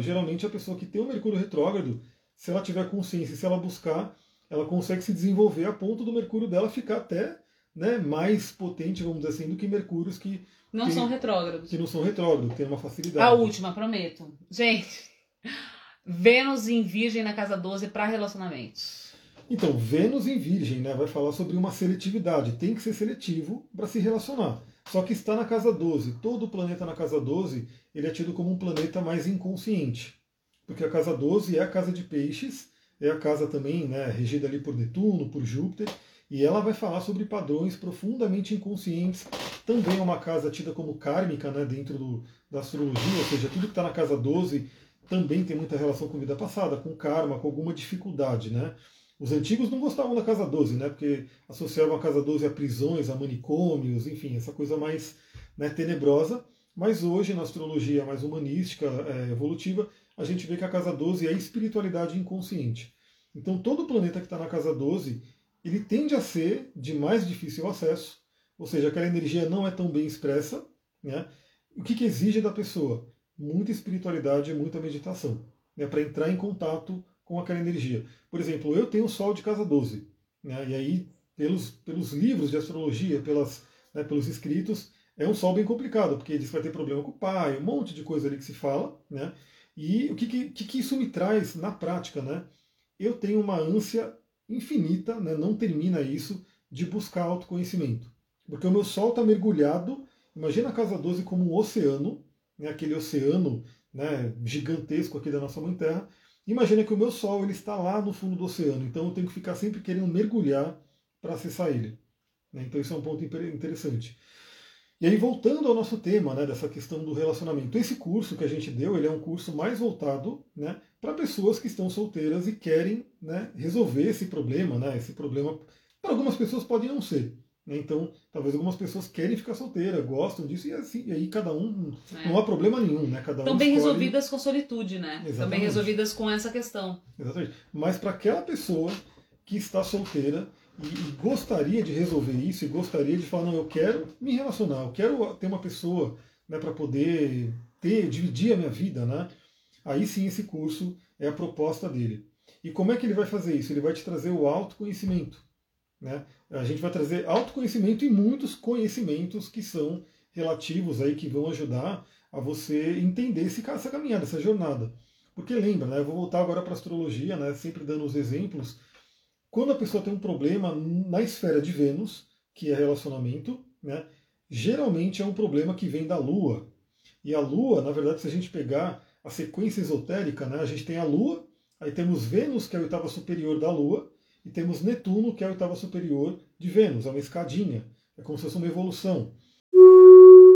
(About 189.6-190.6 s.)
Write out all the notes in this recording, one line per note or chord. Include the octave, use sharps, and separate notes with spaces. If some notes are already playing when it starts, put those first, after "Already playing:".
F#4